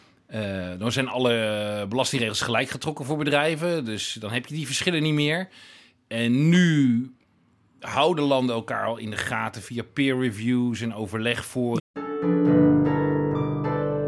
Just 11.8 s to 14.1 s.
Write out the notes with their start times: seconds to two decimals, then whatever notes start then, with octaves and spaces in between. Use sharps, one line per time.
11.96 C#4 F#4 A4
12.22 F3 D4 G#4 B4
12.45 G1 B2 A#3 B4
12.85 E4 A4 A#4 C#5 A5 A#5
13.31 B2 D6
13.64 A4 B4 C5 D5 A5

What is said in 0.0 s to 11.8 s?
Uh, dan zijn alle belastingregels gelijk getrokken voor bedrijven. Dus dan heb je die verschillen niet meer. En nu houden landen elkaar al in de gaten via peer reviews en overlegfora.